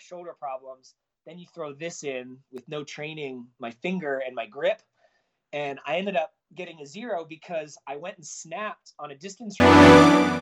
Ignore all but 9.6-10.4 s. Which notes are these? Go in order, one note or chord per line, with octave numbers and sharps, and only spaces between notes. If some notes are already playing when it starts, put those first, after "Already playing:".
Already playing: F#2 E3 B3 D4
D6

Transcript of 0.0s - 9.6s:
shoulder problems. Then you throw this in with no training, my finger and my grip. And I ended up getting a zero because I went and snapped on a distance